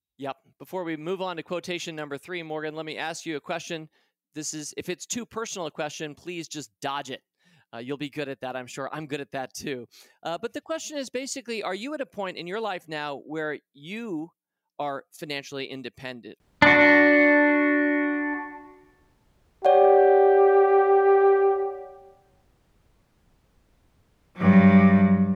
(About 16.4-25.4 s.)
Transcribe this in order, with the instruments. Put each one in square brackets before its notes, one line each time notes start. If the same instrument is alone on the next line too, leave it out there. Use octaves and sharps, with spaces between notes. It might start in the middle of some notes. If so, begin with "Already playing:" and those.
[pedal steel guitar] D4 F#4
[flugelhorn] G4 [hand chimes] C#5 D5 F#5
[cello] G2 F#3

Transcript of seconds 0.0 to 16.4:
Yep. Before we move on to quotation number three, Morgan, let me ask you a question. This is, if it's too personal a question, please just dodge it. Uh, you'll be good at that, I'm sure. I'm good at that too. Uh, but the question is basically Are you at a point in your life now where you are financially independent?